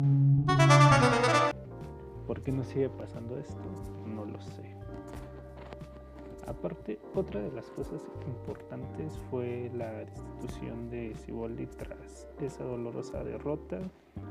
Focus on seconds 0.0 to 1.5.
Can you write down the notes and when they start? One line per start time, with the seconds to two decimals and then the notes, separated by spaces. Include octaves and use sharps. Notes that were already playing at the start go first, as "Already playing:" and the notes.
Already playing: C#3
0.38 D3
0.48 C#3 F#4
0.59 E4
0.70 D4
0.80 D4
0.91 B2 C#4
1.02 B3
1.12 A#3
1.23 B3
1.28 E4
1.33 D4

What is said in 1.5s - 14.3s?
¿por qué no sigue pasando esto? No lo sé. Aparte, otra de las cosas importantes fue la destitución de Siboldi tras esa dolorosa derrota